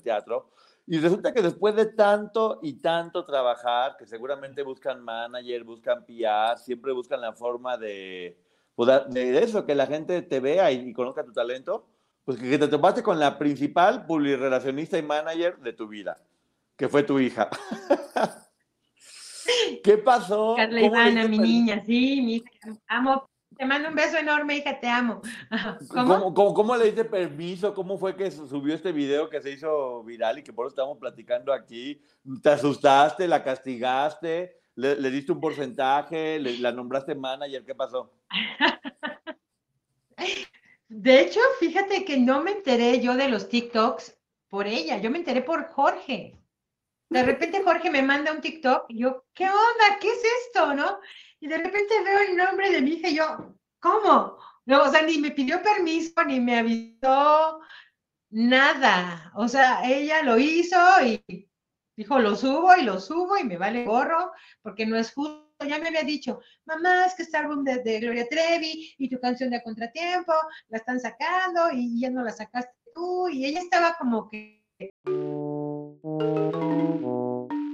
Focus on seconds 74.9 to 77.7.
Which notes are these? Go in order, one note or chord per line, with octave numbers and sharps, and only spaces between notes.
D3 F#4
D#3
A4
G#4
E3 E4
D#4
D4
D#4
B2
D4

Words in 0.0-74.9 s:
teatro. Y resulta que después de tanto y tanto trabajar, que seguramente buscan manager, buscan PR, siempre buscan la forma de, pues, de eso, que la gente te vea y, conozca tu talento, pues que, te topaste con la principal publirelacionista y manager de tu vida, que fue tu hija. ¿Qué pasó? Carla Ivana, mi niña, sí, mi hija, amo. Te mando un beso enorme, hija, te amo. ¿Cómo? ¿Cómo, cómo, le diste permiso? ¿Cómo fue que subió este video que se hizo viral y que por eso estamos platicando aquí? ¿Te asustaste? ¿La castigaste? ¿Le, diste un porcentaje? ¿La nombraste manager? ¿Qué pasó? De hecho, fíjate que no me enteré yo de los TikToks por ella, yo me enteré por Jorge. De repente Jorge me manda un TikTok y yo, ¿qué onda? ¿Qué es esto? ¿No? Y de repente veo el nombre de mi hija y yo, ¿cómo? No, o sea, ni me pidió permiso, ni me avisó, nada. O sea, ella lo hizo y dijo, lo subo y lo subo y me vale gorro, porque no es justo. Ya me había dicho, mamá, es que está el álbum de, Gloria Trevi y tu canción de Contratiempo, la están sacando y ya no la sacaste tú. Y ella estaba como que